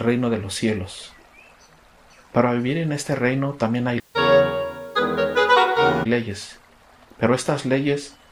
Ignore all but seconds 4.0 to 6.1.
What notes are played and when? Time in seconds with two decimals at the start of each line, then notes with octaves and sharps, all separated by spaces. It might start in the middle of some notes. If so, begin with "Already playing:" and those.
4.15 E2 C#3 F#3 A#4 C#5
4.96 E2 D#3 G#3 B3 G#4 B4
5.16 A#4 C#5
5.36 G#4 B4
5.49 B4
5.56 F#4 A#4
5.77 D#2 C#3 E3 B3 F#4 A#4